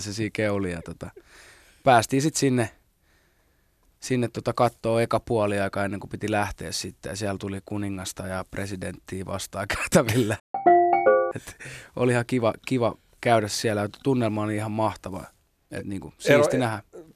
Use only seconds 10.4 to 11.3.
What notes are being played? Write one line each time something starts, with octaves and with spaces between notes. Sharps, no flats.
G5
F4 F5
G5
G#4 C5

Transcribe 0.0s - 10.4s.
se siinä keuli. Ja tota, päästiin sitten sinne sinne tota kattoo eka puoli aika ennen kuin piti lähteä sitten. Ja siellä tuli kuningasta ja presidenttiä vastaan käytävillä.